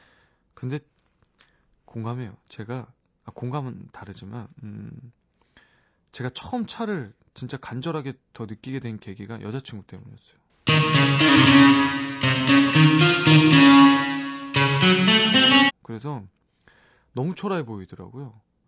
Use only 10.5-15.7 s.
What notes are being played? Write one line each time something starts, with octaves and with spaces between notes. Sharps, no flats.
D#3
C#3
D#3
C#3
C3
C#3
C3
C#3
D#3
F3
D#3
C#3
C#3
F#3
A3
C4
C#4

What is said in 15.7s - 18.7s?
그래서 너무 초라해 보이더라고요.